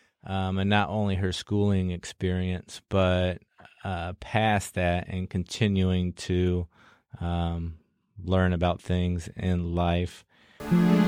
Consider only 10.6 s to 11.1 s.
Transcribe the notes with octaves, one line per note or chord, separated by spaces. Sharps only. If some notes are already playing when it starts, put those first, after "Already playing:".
Already playing: D3 A3 D4 G#4
F3
G#3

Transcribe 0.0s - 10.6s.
um, and not only her schooling experience, but uh, past that and continuing to um, learn about things in life.